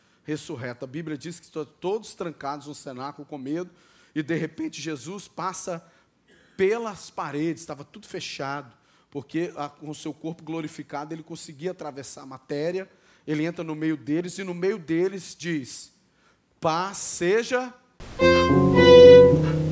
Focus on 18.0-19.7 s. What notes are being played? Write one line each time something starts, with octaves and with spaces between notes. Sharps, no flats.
F2 C5
C#3 F#3
F2 B4
C#3 F#3
D#3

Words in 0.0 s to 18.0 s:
ressurreto. A Bíblia diz que estão todos trancados no cenáculo com medo, e de repente Jesus passa pelas paredes, estava tudo fechado, porque com o seu corpo glorificado ele conseguia atravessar a matéria, ele entra no meio deles, e no meio deles diz: Paz seja